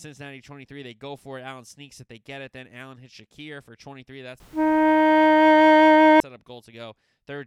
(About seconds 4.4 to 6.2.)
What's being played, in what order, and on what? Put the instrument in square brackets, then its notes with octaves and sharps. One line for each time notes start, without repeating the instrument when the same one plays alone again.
[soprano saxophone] D#4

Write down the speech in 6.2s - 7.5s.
set up goal to go. Third